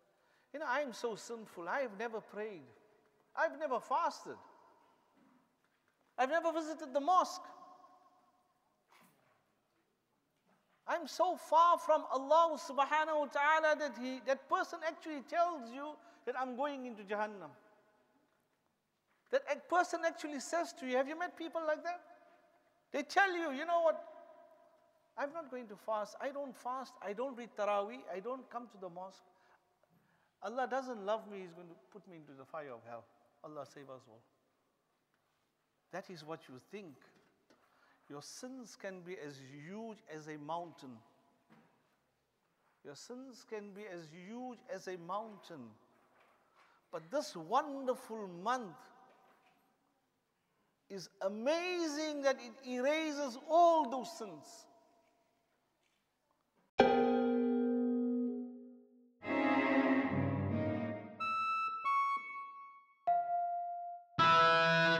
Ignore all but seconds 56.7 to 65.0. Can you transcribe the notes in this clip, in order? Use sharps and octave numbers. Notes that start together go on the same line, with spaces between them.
B3 G#4 A#4 C5 G5
C4 C#4 D#4 F4 G#4 E5
G2 C#3
A2 A#3 D#4
E6
C#6
F5
E4 B4 E6